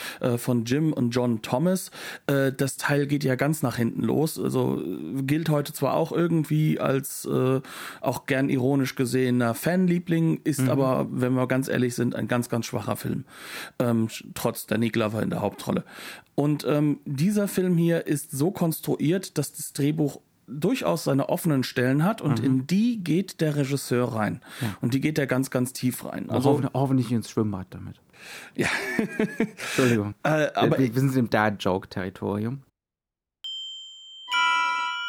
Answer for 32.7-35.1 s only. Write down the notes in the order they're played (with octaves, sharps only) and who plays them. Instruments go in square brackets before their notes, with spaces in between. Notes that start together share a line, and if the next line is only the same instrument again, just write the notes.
[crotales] G7
[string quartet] B5 E6 [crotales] F6 D7 F#7